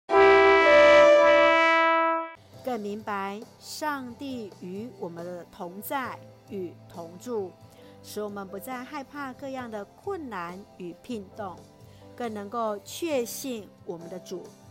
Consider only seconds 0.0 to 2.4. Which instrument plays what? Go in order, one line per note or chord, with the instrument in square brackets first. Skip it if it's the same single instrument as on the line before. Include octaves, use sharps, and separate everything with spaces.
[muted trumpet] E4 [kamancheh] G4
[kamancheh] D5
[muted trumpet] E4